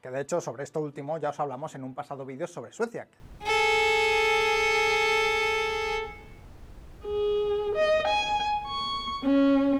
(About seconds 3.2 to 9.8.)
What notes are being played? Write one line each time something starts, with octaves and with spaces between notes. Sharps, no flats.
G#4 A4
G#4
D#5
G#5
C#6
C#4